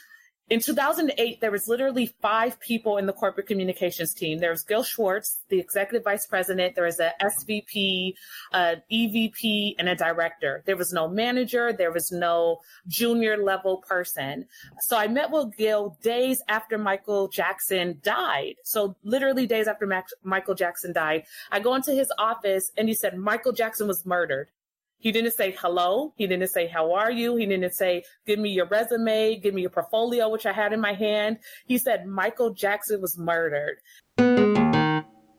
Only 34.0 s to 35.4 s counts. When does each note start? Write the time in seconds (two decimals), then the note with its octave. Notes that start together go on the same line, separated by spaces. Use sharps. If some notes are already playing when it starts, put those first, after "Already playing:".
34.18 B3
34.37 G#3
34.55 D#2
34.73 D#3